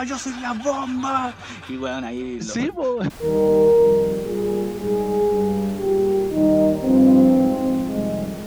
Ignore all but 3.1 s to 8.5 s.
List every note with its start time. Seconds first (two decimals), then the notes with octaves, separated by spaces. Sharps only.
3.21 D#2 D#3 G3 A#4
3.74 F2 D#3 G3
4.25 A#2 G3 G#4
4.76 G#2 G3 G#4
5.28 G2 G3
5.79 A#2 G3 G4
6.32 D#2 D#3 G3 D#4
6.83 G2 F3 C4
7.35 G#2 F3
7.86 F2 C3 D#3 G3 G#3